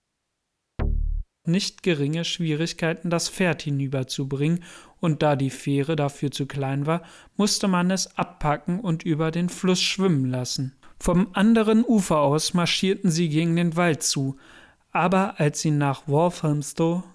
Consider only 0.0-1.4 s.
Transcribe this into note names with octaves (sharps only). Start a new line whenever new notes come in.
D1